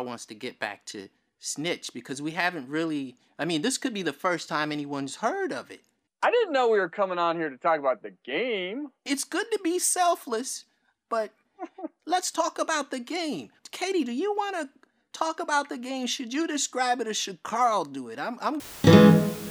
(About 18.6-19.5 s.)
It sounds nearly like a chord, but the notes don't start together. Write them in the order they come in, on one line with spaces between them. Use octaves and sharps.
C#4 E3 F4 G#3